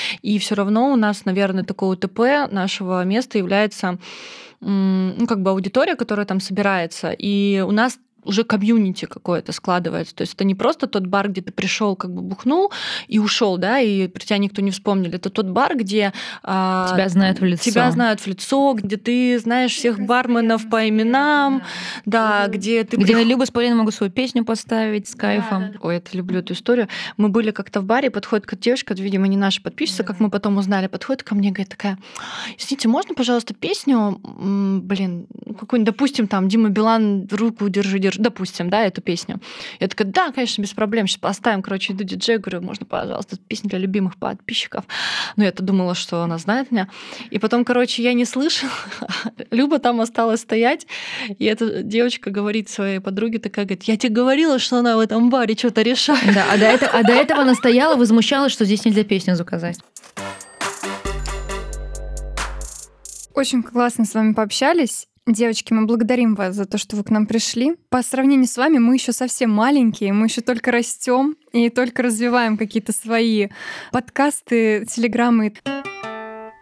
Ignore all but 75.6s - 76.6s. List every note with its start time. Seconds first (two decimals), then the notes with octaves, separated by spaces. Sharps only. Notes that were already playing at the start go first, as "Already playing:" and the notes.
75.66 C#4
75.85 G4
76.03 A3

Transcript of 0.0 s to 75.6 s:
и все равно у нас, наверное, такое УТП нашего места является ну, как бы аудитория, которая там собирается. И у нас уже комьюнити какое-то складывается. То есть это не просто тот бар, где ты пришел, как бы бухнул и ушел, да, и про тебя никто не вспомнил. Это тот бар, где а, тебя знают в лицо. Тебя знают в лицо, где ты знаешь всех барменов по именам, да, где ты... Где Люба с Полиной могут свою песню поставить с кайфом. Да, да, да. Ой, это люблю эту историю. Мы были как-то в баре, подходит к девушка, видимо, не наша подписчица, как мы потом узнали, подходит ко мне, говорит такая, извините, можно, пожалуйста, песню, блин, какую-нибудь, допустим, там, Дима Билан, руку держи, держи, допустим, да, эту песню. Я такая, да, конечно, без проблем, сейчас поставим, короче, иду диджей, говорю, можно, пожалуйста, песня для любимых подписчиков. Ну, я-то думала, что она знает меня. И потом, короче, я не слышала, Люба там осталась стоять, и эта девочка говорит своей подруге, такая, говорит, я тебе говорила, что она в этом баре что-то решает. Да, а до, этого, а до этого она стояла, возмущалась, что здесь нельзя песню заказать. Очень классно с вами пообщались. Девочки, мы благодарим вас за то, что вы к нам пришли. По сравнению с вами мы еще совсем маленькие, мы еще только растем и только развиваем какие-то свои подкасты, телеграммы.